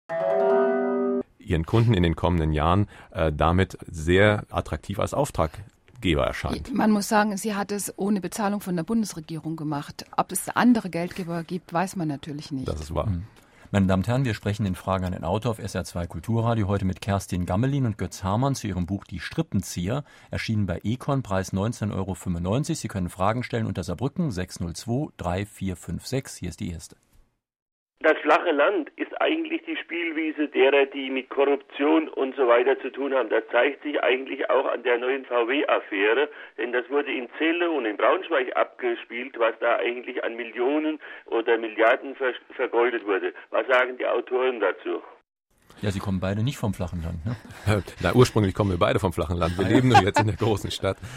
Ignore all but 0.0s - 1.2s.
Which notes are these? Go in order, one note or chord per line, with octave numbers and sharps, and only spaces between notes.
E3
F#3
G3
A#3
B3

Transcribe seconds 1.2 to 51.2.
ihren Kunden in den kommenden Jahren äh, damit sehr attraktiv als Auftraggeber erscheint. Man muss sagen, sie hat es ohne Bezahlung von der Bundesregierung gemacht. Ob es andere Geldgeber gibt, weiß man natürlich nicht. Das ist wahr. Mhm. Meine Damen und Herren, wir sprechen in Fragen an den Autor auf SR2 Kulturradio heute mit Kerstin Gammelin und Götz Hamann zu ihrem Buch Die Strippenzieher, erschienen bei Econ, Preis 19,95 Euro. Sie können Fragen stellen unter Saarbrücken 602 3456. Hier ist die erste. Das flache Land ist eigentlich die Spielwiese derer, die mit Korruption und so weiter zu tun haben. Das zeigt sich eigentlich auch an der neuen VW-Affäre, denn das wurde in Celle und in Braunschweig abgespielt, was da eigentlich an Millionen oder Milliarden ver vergeudet wurde. Was sagen die Autoren dazu? Ja, Sie kommen beide nicht vom flachen Land, ne? Na, ursprünglich kommen wir beide vom flachen Land. Wir leben nur jetzt in der großen Stadt.